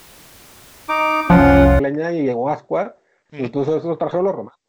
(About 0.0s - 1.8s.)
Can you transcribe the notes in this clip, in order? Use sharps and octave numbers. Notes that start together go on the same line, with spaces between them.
D#4 D6
F1 C2 F3 C#4 F4 F#5